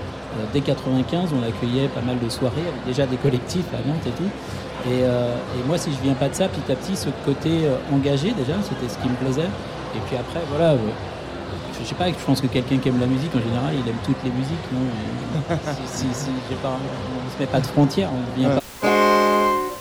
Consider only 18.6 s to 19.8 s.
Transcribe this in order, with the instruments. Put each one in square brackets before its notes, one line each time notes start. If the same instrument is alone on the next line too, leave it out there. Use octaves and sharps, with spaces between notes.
[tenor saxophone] G#3 [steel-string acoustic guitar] D4 F#4 [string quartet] C5 C6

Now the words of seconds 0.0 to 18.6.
Euh, dès 95, on accueillait pas mal de soirées, avec déjà des collectifs à Nantes et tout. Et, euh, et moi, si je viens pas de ça, petit à petit, ce côté euh, engagé déjà, c'était ce qui me plaisait. Et puis après, voilà, je sais pas, je pense que quelqu'un qui aime la musique, en général, il aime toutes les musiques, non Et si, si, si, j'ai pas, On se met pas de frontières, on ne devient Ouais.